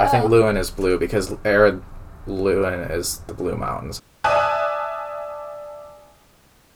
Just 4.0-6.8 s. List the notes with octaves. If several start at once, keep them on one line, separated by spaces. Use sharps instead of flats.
D5 E5 G#5 A5 D#6 F#6